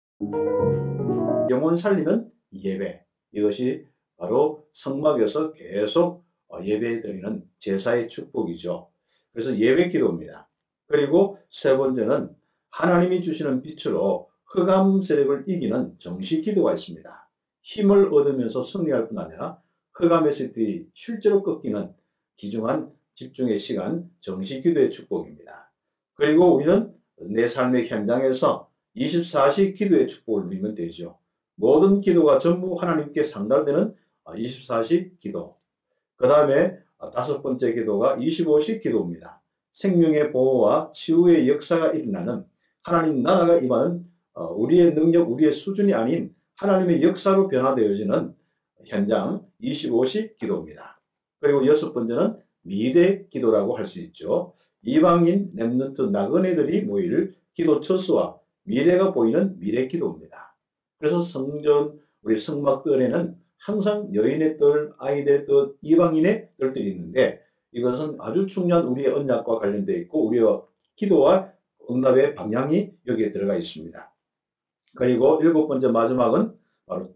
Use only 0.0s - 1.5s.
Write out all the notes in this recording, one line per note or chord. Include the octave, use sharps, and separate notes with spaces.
G#2 D#3 G#3
A#4
B4
C#2 C#3 F#3 A#4
A#2 F#3 G#4
F#4
E4
D#4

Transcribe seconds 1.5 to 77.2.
영혼 살리는 예배. 이것이 바로 성막에서 계속 예배 드리는 제사의 축복이죠. 그래서 예배 기도입니다. 그리고 세 번째는 하나님이 주시는 빛으로 흑암 세력을 이기는 정시 기도가 있습니다. 힘을 얻으면서 승리할 뿐 아니라 흑암의 세력들이 실제로 꺾이는 귀중한 집중의 시간 정시 기도의 축복입니다. 그리고 우리는 내 삶의 현장에서 24시 기도의 축복을 누리면 되죠. 모든 기도가 전부 하나님께 상달되는 24시 기도. 그 다음에 다섯 번째 기도가 25시 기도입니다. 생명의 보호와 치유의 역사가 일어나는 하나님 나라가 임하는 어, 우리의 능력, 우리의 수준이 아닌 하나님의 역사로 변화되어지는 현장 25시 기도입니다. 그리고 여섯 번째는 미래 기도라고 할수 있죠. 이방인 랩런트 나그네들이 모일 기도 처수와 미래가 보이는 미래 기도입니다. 그래서 성전 우리 성막들에는 항상 여인의 뜰, 아이들 뜰, 이방인의 뜰들이 있는데 이것은 아주 중요한 우리의 언약과 관련되어 있고 우리의 기도와 응답의 방향이 여기에 들어가 있습니다. 그리고 일곱 번째 마지막은 바로